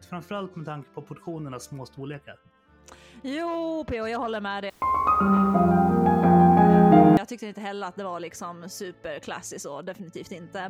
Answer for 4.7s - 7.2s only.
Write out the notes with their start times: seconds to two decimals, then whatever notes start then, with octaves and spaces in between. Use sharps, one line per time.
4.82 C6
4.94 C#6
5.07 D#6
5.20 G3 F6
5.37 D#6
5.54 F2 F5
5.71 G5
5.88 A#3 G5
6.06 G#5
6.23 F2 G5
6.40 G5
6.57 G#3 G#5
6.74 G5
6.91 D#3 F5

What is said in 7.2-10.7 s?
Jag tyckte inte heller att det var liksom superklassiskt så, definitivt inte.